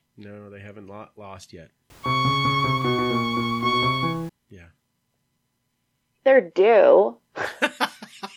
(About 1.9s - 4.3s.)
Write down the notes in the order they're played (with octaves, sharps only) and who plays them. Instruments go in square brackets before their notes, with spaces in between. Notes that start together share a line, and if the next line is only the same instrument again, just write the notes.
[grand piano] C3 [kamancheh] C#6
[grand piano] C#3
C#3
C3
[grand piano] B2 [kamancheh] C#6
[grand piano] B2
A#2
A#2
[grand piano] B2 [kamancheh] C#6
[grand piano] B2
C3
E3